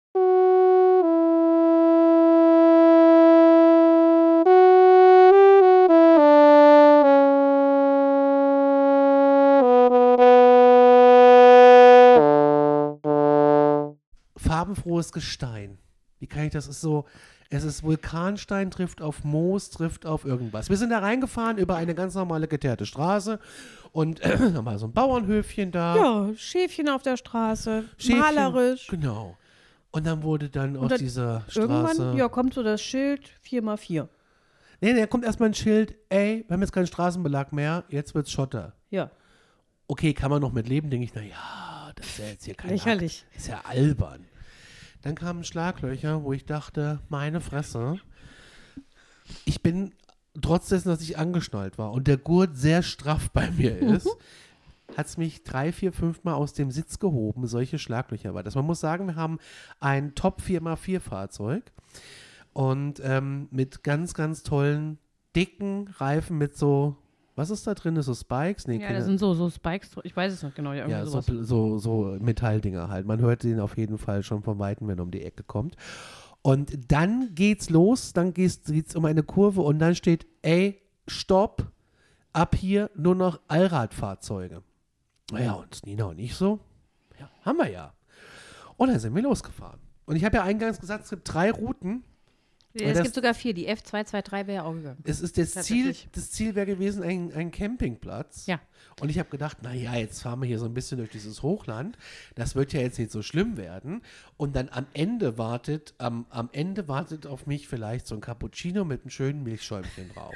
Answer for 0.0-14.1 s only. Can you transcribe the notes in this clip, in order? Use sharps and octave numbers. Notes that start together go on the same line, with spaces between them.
F#4
E4
F#4
G4
F#4
E4
D4
C#4
B3
B3
B3
D3
D3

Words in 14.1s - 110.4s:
farbenfrohes Gestein. Wie kann ich das? Ist so, es ist Vulkanstein, trifft auf Moos, trifft auf irgendwas. Wir sind da reingefahren über eine ganz normale geteerte Straße und äh, haben mal so ein Bauernhöfchen da. Ja, Schäfchen auf der Straße, Schäfchen. malerisch. Genau. Und dann wurde dann auf dann dieser Straße. Irgendwann, ja, kommt so das Schild 4x4. Nee, da kommt erstmal ein Schild, ey, wir haben jetzt keinen Straßenbelag mehr, jetzt wird's Schotter. Ja, Okay, kann man noch mit leben, denke ich, na ja, das ist ja jetzt hier kein lächerlich. Akt. Ist ja albern. Dann kamen Schlaglöcher, wo ich dachte, meine Fresse. Ich bin, trotz dessen, dass ich angeschnallt war und der Gurt sehr straff bei mir ist, hat es mich drei, vier, fünf Mal aus dem Sitz gehoben. Solche Schlaglöcher war das. Man muss sagen, wir haben ein Top 4x4 Fahrzeug und ähm, mit ganz, ganz tollen, dicken Reifen mit so, was ist da drin? Ist so Spikes? Nee, Ja, das sind so, so Spikes, ich weiß es nicht genau, ja, ja, so, so, so Metalldinger halt. Man hört den auf jeden Fall schon von Weitem, wenn er um die Ecke kommt. Und dann geht's los, dann geht's, geht's um eine Kurve und dann steht, ey, stopp, ab hier nur noch Allradfahrzeuge. Naja, und Nina und ich so, ja, haben wir ja. Und dann sind wir losgefahren. Und ich habe ja eingangs gesagt, es gibt drei Routen. Ja, es gibt sogar vier, die F223 wäre ja auch gegangen. Es ist das Ziel, das Ziel wäre gewesen, ein, ein Campingplatz. Ja. Und ich habe gedacht, naja, jetzt fahren wir hier so ein bisschen durch dieses Hochland. Das wird ja jetzt nicht so schlimm werden. Und dann am Ende wartet, am, am Ende wartet auf mich vielleicht so ein Cappuccino mit einem schönen Milchschäumchen drauf.